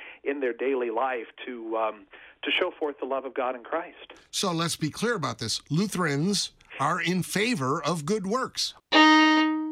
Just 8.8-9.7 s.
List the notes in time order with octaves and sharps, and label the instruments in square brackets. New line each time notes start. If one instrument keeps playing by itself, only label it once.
[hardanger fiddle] D#4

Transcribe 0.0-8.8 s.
in their daily life to um, to show forth the love of God in Christ. So let's be clear about this. Lutherans are in favor of good works.